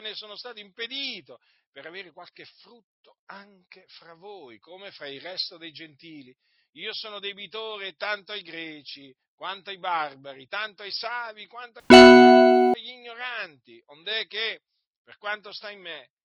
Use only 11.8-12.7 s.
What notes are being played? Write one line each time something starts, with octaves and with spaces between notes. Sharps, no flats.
B3 F#4 E5 F#5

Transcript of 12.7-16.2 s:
agli ignoranti, ond'è che, per quanto sta in me,